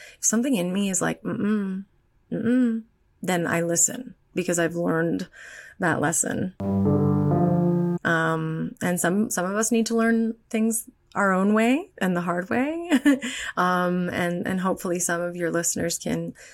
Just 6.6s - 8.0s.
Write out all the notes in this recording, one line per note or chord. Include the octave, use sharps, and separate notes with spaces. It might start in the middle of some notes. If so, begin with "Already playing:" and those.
Already playing: G2
D3
F3